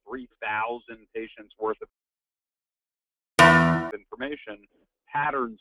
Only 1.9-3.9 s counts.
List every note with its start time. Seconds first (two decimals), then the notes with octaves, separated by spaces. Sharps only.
3.39 E2